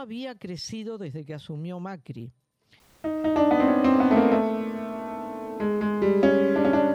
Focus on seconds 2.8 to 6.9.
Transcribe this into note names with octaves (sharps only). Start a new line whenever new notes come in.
D#4
D#4
D4
B3
C4
C#4
C4
B3
A3
A#3
A3
G#3
G#3
G3
C#4
D4
C#4
D4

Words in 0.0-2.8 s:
había crecido desde que asumió Macri.